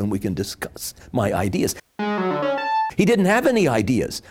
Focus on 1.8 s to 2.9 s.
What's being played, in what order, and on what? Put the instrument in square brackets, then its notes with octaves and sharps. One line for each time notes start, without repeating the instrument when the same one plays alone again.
[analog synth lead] G#3
F#3
D3
C#4
A5